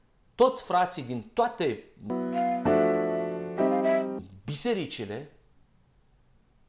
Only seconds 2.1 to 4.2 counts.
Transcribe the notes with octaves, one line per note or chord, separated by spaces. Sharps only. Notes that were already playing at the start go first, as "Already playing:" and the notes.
Already playing: F#3 B3 E4
F5
F3 A3 D4 F#4 E5
G3 C4 D#4 G4 E5
F5
E5